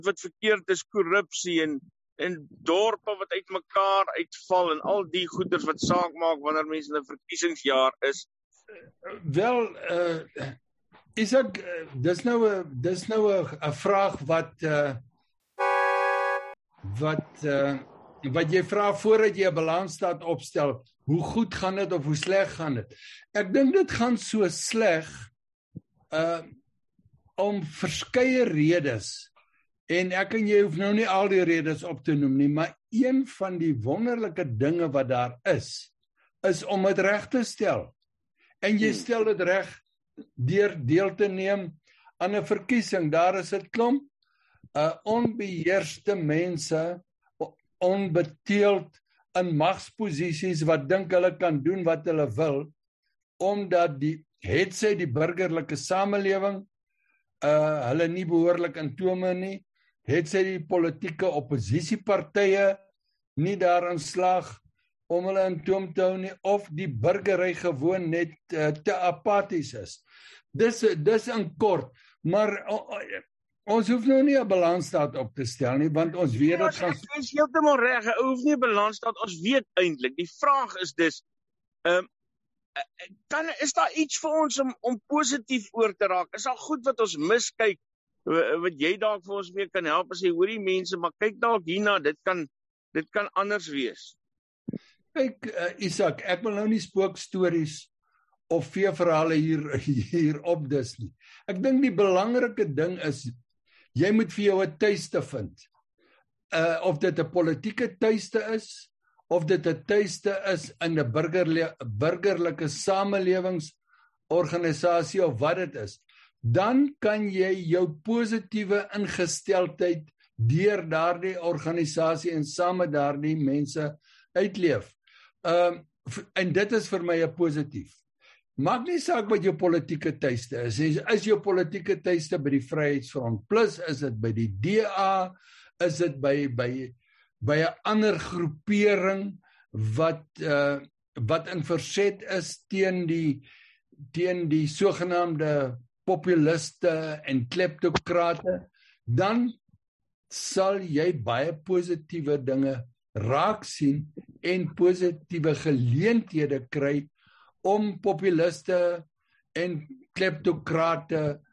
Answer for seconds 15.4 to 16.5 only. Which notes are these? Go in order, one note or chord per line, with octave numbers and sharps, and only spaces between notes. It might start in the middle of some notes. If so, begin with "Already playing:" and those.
G4 B4 C#5 G#5